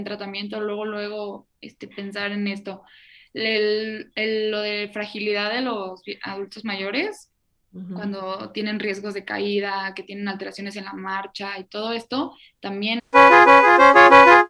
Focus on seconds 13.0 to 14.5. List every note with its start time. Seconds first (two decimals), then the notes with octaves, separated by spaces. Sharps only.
13.14 C#4 B4
13.30 F4 G#4
13.46 C#4 B4
13.63 F4 G#4
13.78 C#4 C5
13.94 F4 G#4 C#5
14.10 C#4 B4
14.27 F4 G#4